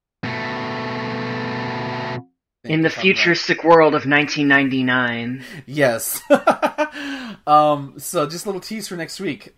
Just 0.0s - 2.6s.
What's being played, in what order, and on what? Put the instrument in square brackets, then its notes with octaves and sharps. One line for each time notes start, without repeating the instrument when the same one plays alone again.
[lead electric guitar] B2 A3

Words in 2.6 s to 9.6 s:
In the futuristic world of 1999. Yes. um, so just a little tease for next week.